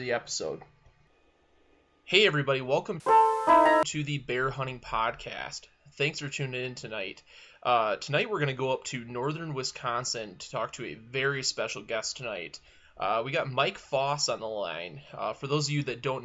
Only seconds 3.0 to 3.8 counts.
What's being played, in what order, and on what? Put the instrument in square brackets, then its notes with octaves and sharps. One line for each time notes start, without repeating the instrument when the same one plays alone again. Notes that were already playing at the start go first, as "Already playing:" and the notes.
[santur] A4 C5
D#4 E4
A#5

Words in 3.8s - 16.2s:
to the Bear Hunting Podcast. Thanks for tuning in tonight. Uh, tonight, we're going to go up to northern Wisconsin to talk to a very special guest tonight. Uh, we got Mike Foss on the line. Uh, for those of you that don't